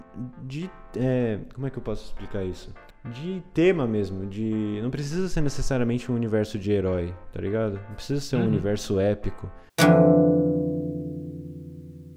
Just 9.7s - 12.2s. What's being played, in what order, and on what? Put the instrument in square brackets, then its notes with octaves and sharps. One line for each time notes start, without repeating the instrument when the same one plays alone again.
[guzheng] F2 D3 E3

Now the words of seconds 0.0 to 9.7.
de é, como é que eu posso explicar isso? De tema mesmo, de. Não precisa ser necessariamente um universo de herói, tá ligado? Não precisa ser um Uhum. universo épico.